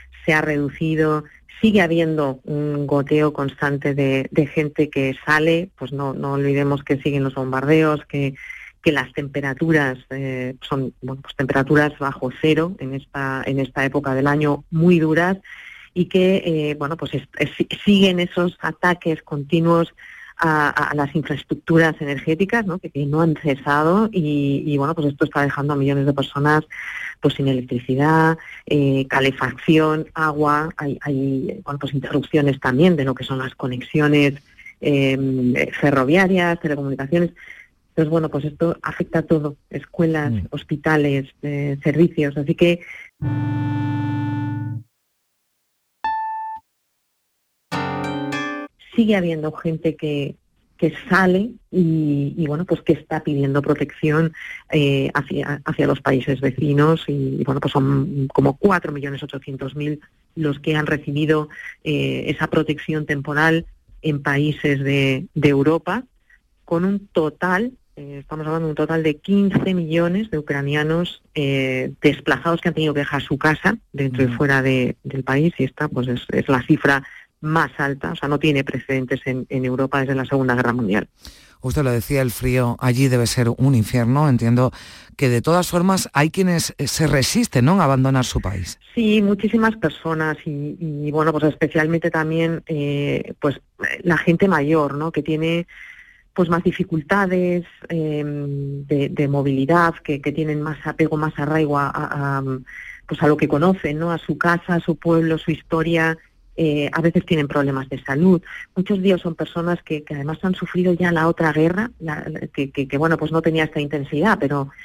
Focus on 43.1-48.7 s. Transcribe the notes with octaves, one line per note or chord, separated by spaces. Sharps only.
A2 C3 D#3 D4
A5
F#2 C#3 C4 D4
G5
C5 D5 G#5